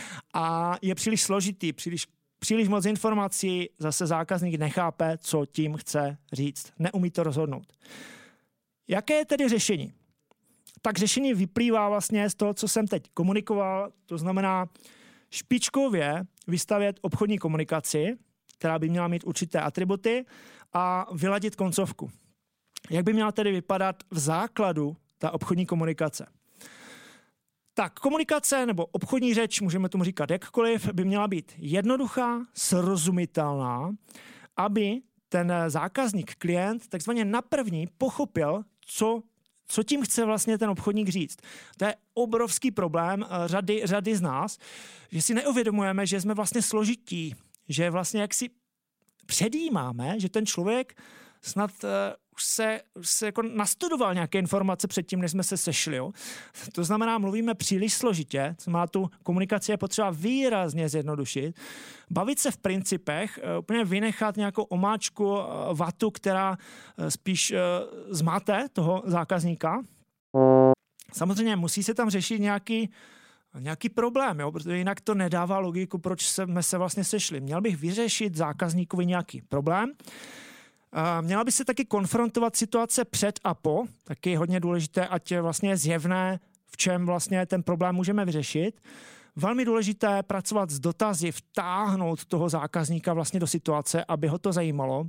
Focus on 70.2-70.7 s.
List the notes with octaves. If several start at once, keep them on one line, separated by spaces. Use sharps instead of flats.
C3